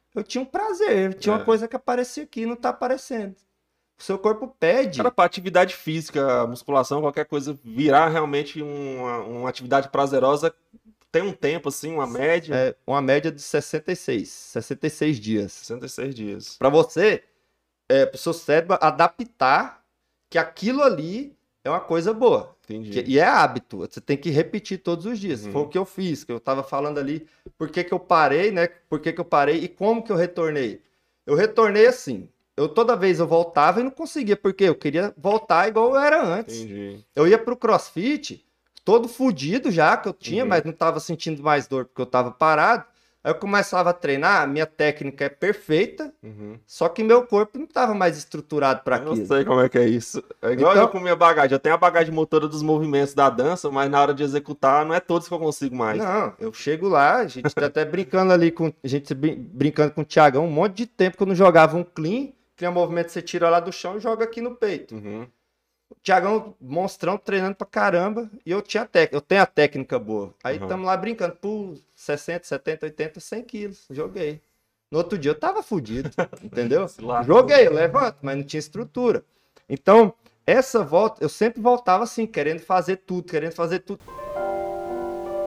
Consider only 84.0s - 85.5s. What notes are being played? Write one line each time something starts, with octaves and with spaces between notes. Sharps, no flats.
C5
D5
D#5
G3 B3 F4 F5
G3 B3 F4
D5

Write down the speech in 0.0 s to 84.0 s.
eu tinha um prazer, tinha É. uma coisa que aparecia aqui e não tá aparecendo. O seu corpo pede. Cara, pra atividade física, musculação, qualquer coisa, virar realmente uma, uma atividade prazerosa, tem um tempo, assim, uma média? É uma média de 66, 66 dias. 66 dias. Pra você, é, pro seu cérebro adaptar que aquilo ali é uma coisa boa. Entendi. Que- e é hábito, você tem que repetir todos os dias. Uhum. Foi o que eu fiz, que eu tava falando ali, por que, que eu parei, né? Por que, que eu parei e como que eu retornei. Eu retornei assim. Eu toda vez eu voltava e não conseguia, porque eu queria voltar igual eu era antes. Entendi. Eu ia pro crossfit, todo fudido já que eu tinha, Uhum. mas não tava sentindo mais dor porque eu tava parado. Aí eu começava a treinar, minha técnica é perfeita, Uhum. só que meu corpo não tava mais estruturado para Eu não aquilo. sei como é que é isso. É igual Então- eu com minha bagagem. Eu tenho a bagagem motora dos movimentos da dança, mas na hora de executar não é todos que eu consigo mais. Não, eu chego lá, a gente tá até brincando ali com. A gente brin- brincando com o Thiagão um monte de tempo que eu não jogava um clean. Clean é um movimento que você tira lá do chão e joga aqui no peito. Uhum. O Thiagão, monstrão, treinando pra caramba. E eu tinha técnica, eu tenho a técnica boa. Aí Uhum. estamos lá brincando, por 60, 70, 80, 100 quilos. Joguei. No outro dia eu tava fudido, entendeu? Joguei, levanto, mas não tinha estrutura. Então, essa volta, eu sempre voltava assim, querendo fazer tudo, querendo fazer tudo.